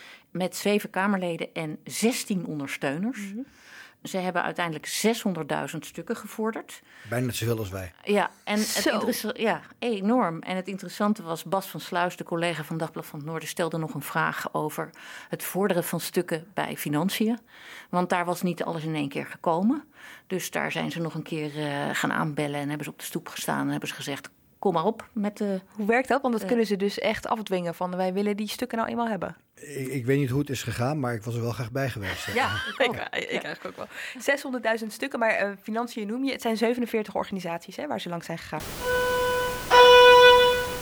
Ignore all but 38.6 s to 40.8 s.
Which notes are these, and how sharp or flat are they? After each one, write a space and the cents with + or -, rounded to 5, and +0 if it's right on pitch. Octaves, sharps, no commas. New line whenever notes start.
B4 +15
B4 +0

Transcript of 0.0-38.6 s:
met zeven Kamerleden en 16 ondersteuners. Mm -hmm. Ze hebben uiteindelijk 600.000 stukken gevorderd. Bijna net zoveel als wij. Ja, en het ja, enorm. En het interessante was, Bas van Sluis, de collega van Dagblad van het Noorden, stelde nog een vraag over het vorderen van stukken bij financiën. Want daar was niet alles in één keer gekomen. Dus daar zijn ze nog een keer uh, gaan aanbellen en hebben ze op de stoep gestaan en hebben ze gezegd: kom maar op met de. Hoe werkt dat? Want dat uh, kunnen ze dus echt afdwingen van wij willen die stukken nou eenmaal hebben. Ik, ik, weet niet hoe het is gegaan, maar ik was er wel graag bij geweest. Ja, ik, ik, ik eigenlijk ook wel. 600.000 stukken, maar uh, financiën noem je. Het zijn 47 organisaties hè, waar ze langs zijn gegaan.